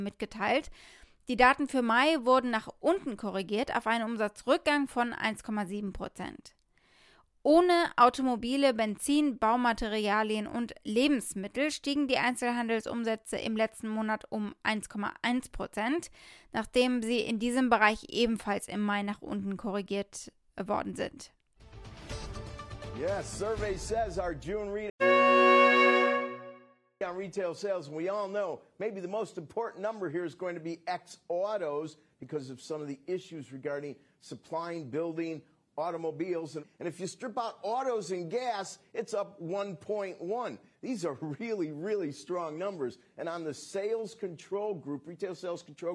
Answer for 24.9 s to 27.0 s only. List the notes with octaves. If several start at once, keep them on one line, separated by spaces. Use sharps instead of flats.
B2 F#4 C#5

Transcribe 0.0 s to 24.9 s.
mitgeteilt. Die Daten für Mai wurden nach unten korrigiert auf einen Umsatzrückgang von 1,7 Prozent. Ohne Automobile, Benzin, Baumaterialien und Lebensmittel stiegen die Einzelhandelsumsätze im letzten Monat um 1,1 Prozent, nachdem sie in diesem Bereich ebenfalls im Mai nach unten korrigiert worden sind. Yes, survey says our June read